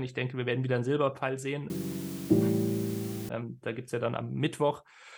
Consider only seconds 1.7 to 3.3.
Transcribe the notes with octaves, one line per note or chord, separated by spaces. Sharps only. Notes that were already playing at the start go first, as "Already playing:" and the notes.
Already playing: F#2 C#3 E3 G3
A2 E3 G3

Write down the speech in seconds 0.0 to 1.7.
Ich denke, wir werden wieder einen Silberpfeil sehen.